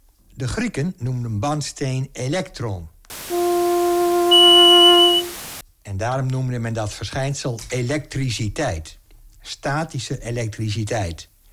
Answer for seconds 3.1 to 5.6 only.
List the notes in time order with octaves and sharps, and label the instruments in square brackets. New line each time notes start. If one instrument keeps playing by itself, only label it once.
[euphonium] F4
[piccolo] F#7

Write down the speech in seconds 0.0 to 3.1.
De Grieken noemden barnsteen elektron.